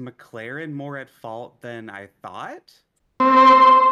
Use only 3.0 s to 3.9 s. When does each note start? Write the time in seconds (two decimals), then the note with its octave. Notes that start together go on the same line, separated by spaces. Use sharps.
3.20 C4
3.37 C5